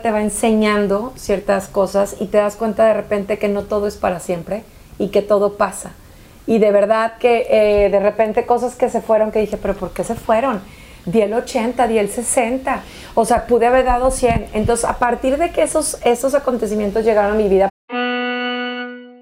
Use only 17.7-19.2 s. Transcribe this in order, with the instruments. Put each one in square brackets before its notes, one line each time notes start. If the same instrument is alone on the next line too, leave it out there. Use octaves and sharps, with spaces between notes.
[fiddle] B3 F#6